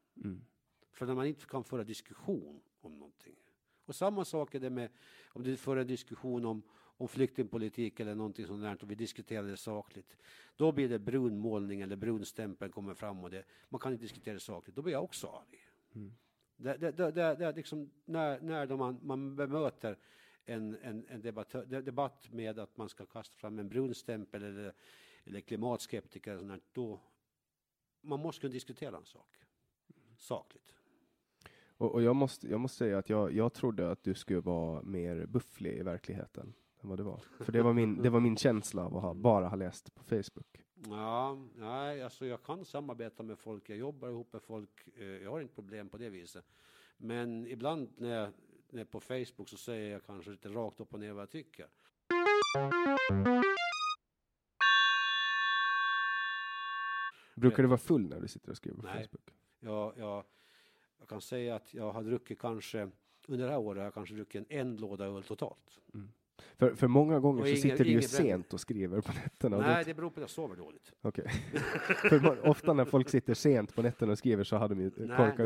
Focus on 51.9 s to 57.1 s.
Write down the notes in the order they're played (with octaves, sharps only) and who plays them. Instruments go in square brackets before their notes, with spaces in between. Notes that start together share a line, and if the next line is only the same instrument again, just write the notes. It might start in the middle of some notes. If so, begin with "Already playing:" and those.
[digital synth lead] F4
G#4
D6
C#3
F4
C#4
C5
G2
B3
G4
F5
D#6
[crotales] C#6 G6 A6 F7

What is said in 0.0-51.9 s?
Mm. För när man inte kan föra diskussion om någonting. Och samma sak är det med om du för en diskussion om, om flyktingpolitik eller någonting sånt där och vi diskuterar det sakligt. Då blir det brunmålning eller brunstämpeln kommer fram och det, man kan inte diskutera det sakligt. Då blir jag också arg. Mm. Det, det, det, det, det liksom när, när man, man bemöter en, en, en debattör, debatt med att man ska kasta fram en brunstämpel eller, eller klimatskeptiker, eller sånt då man måste kunna diskutera en sak sakligt. Och, och, jag, måste, jag måste säga att jag, jag trodde att du skulle vara mer bufflig i verkligheten än vad du var. För det var min, det var min känsla av att ha, bara ha läst på Facebook. Ja, nej, alltså jag kan samarbeta med folk, jag jobbar ihop med folk, eh, jag har inte problem på det viset. Men ibland när jag, när på Facebook så säger jag kanske lite rakt upp och ner vad jag tycker.